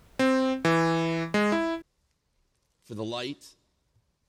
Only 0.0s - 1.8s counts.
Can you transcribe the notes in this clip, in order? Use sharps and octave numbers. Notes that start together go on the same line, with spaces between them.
C4
E3
G#3
E4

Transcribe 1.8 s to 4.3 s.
for the light,